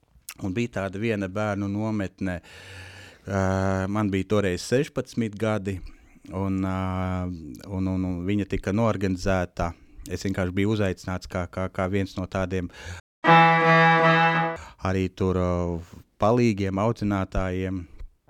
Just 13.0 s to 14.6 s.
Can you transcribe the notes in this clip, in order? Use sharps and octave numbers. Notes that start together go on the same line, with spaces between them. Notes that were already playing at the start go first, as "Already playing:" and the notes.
E3
E3
E3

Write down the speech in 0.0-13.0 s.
Un bija tāda viena bērnu nometne, uh, man bija toreiz 16 gadi, un, uh, un, un, un viņa tika norganizēta Es vienkārši biju uzaicināts kā, kā, kā viens no tādiem